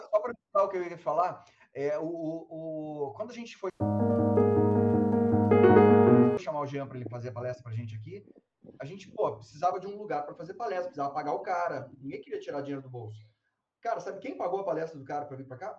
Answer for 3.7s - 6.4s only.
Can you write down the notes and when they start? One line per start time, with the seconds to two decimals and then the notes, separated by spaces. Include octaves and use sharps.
3.80 G#2 D5
3.99 A#3
4.09 D5
4.18 G#2
4.37 A#3 G#4
4.56 G#2
4.75 A#3
4.93 G#2
5.12 A#3
5.32 G#2
5.51 A#3 G#4
5.64 F#4
5.69 G#2
5.76 G#4
5.89 A#3
6.07 B2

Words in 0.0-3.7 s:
Só, só falar o que eu ia falar, é, o, o, quando a gente foi